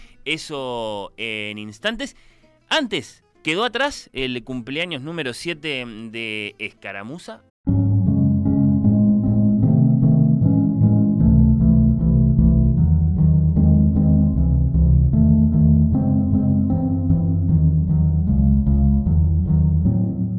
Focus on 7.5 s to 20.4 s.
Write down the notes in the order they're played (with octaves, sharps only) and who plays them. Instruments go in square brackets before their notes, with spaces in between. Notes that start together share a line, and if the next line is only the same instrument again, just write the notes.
[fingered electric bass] G#2 F#3 C#4
F#2 C#3 G#3 C#4
F#2 C#3 G#3 C#4
A2 G#3 C4
A2 G#3 C4
C3 D#3 A3 C4
C3 D#3 A3 C4
A2 E3 G#3 C#4
A2 E3 G#3 C#4
C#2 C3 E3 A3
C#2 C3 E3 A3
C2 C3 E3 A3
C2 C3 E3 A3
E2 D#3 F#3
E2 D#3 F#3
E2 D#3 G#3 C4
E2 D#3 G#3 C4
C#2 C3 E3
C#2 C3 E3
E2 D#3 A3
E2 D#3 A3
F#2 C#3 G#3 C4
F#2 C#3 G#3 C4
F#2 E3 C4
F#2 E3 C4
E2 D#3 F#3
E2 D#3 F#3
C#2 C#3 G#3
C#2 C#3 G#3
E2 D#3 F#3
E2 D#3 F#3
A2 F#3 C4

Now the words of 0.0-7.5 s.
Eso en instantes. Antes, Quedó atrás el cumpleaños número 7 de Escaramuza.